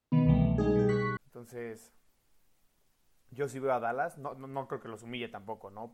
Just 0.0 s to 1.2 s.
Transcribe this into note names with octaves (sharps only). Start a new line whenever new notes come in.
B2 D#3 B3
C2 B2 E3 G3 A3
G3 G#3 D#4 G#4
B2 G4
C#6 F#6 B6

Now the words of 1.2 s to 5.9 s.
Entonces, yo sí veo a Dallas, no, no, no creo que los humille tampoco, ¿no?